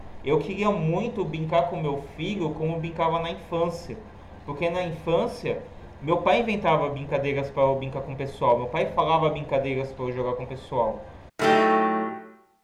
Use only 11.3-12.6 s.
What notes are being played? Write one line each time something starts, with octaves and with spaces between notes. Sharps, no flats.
A2 F#3 A3 D#4 G4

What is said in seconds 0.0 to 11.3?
Eu queria muito brincar com meu filho como brincava na infância. Porque na infância meu pai inventava brincadeiras para eu brincar com o pessoal. Meu pai falava brincadeiras para eu jogar com o pessoal.